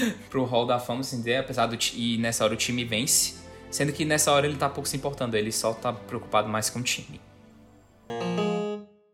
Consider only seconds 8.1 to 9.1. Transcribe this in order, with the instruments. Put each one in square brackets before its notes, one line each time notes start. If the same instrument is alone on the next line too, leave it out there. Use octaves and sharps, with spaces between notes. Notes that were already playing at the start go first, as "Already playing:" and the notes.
Already playing: [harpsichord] A#2
F3
G#3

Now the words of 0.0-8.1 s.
pro Hall da Fama, assim, apesar do e nessa hora o time vence. Sendo que nessa hora ele tá pouco se importando, ele só tá preocupado mais com o time.